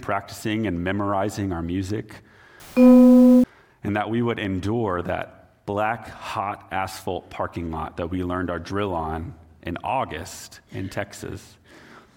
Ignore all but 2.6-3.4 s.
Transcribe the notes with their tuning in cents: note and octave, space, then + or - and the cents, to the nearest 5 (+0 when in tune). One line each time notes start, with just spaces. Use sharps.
B3 +0 C5 -45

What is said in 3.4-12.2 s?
and that we would endure that black, hot asphalt parking lot that we learned our drill on in August in Texas.